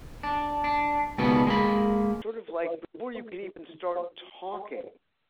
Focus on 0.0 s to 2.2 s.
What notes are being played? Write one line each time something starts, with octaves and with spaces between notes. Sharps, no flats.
D4
D4
C#2 B2 D#3 G3 B3
G#3 A#3 B5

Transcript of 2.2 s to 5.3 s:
sort of like before you can even start talking